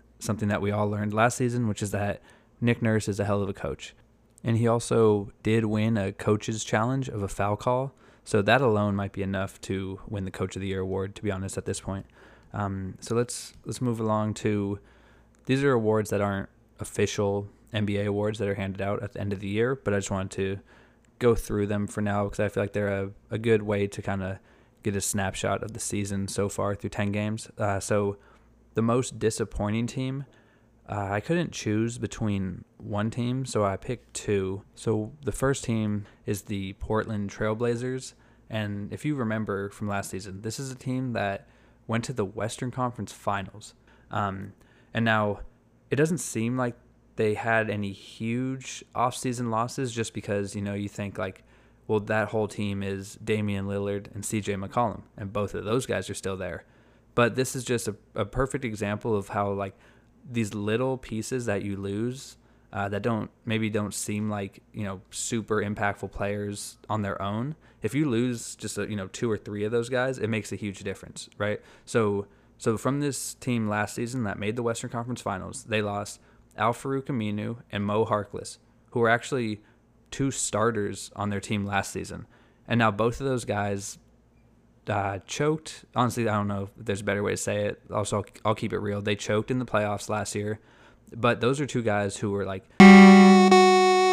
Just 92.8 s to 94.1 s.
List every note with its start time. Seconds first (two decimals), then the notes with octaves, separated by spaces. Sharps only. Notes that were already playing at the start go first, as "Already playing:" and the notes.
Already playing: G3 F#4
93.52 F#4